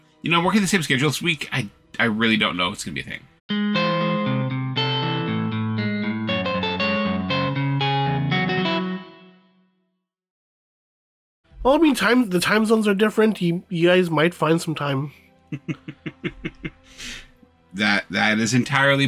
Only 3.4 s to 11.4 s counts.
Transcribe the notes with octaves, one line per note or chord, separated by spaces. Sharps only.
G#3
E3 C5
G#3
C3
C3
C3 A4
E3
A2
A2
G#3
A2
F#2 C#5
C5
F#2
A4
G#3 C#5
F#2
C#3 C5
C#3
C#3 G#4
E2
F#3 F#4
F#4
F#3
E4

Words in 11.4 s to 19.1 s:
Well, I mean, time the time zones are different. You, you guys might find some time. That that is entirely